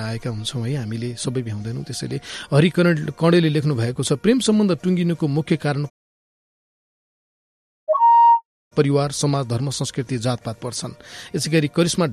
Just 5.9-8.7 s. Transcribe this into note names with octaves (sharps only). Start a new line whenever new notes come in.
D#5
C#6
A#5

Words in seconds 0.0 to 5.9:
आएका हुन्छौँ है हामीले सबै भ्याउँदैनौँ। त्यसैले हरि कणेल लेख्नु भएको छ प्रेम सम्बन्ध टुङ्गिनुको मुख्य कारण